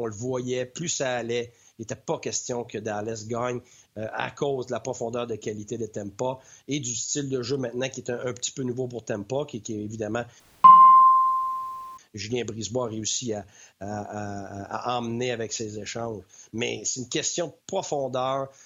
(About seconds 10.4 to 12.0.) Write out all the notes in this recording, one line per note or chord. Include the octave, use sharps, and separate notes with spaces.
C6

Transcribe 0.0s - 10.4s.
On le voyait. Plus ça allait, il n'était pas question que Dallas gagne. Euh, à cause de la profondeur de qualité de Tempa et du style de jeu maintenant qui est un, petit peu nouveau pour Tempa, qui, qui évidemment